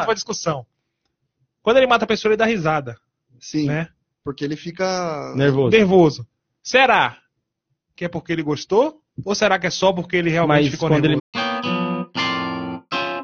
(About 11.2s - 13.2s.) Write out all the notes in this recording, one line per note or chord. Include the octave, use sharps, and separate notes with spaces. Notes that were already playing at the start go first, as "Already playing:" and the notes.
A#3 B3 C#5 G5
F3 F#3 B3
F2 A2 A#4 D5 C6
C#4 F4 C5 E5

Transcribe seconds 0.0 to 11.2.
ponto para discussão. Quando ele mata a pessoa, ele dá risada, Sim, né? porque ele fica. Nervoso. Nervoso. Será que é porque ele gostou? Ou será que é só porque ele realmente Mas ficou quando ele nervoso?